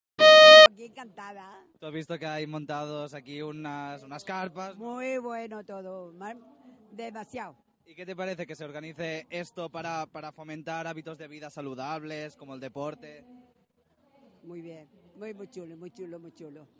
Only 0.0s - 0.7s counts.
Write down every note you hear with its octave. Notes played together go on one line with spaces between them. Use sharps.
D#5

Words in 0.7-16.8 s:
aquí encantada. Tú has visto que hay montados aquí unas, unas carpas. Muy bueno todo, demasiado. ¿Y qué te parece que se organice esto para, para fomentar hábitos de vida saludables, como el deporte? Muy bien, muy, muy chulo, muy chulo, muy chulo.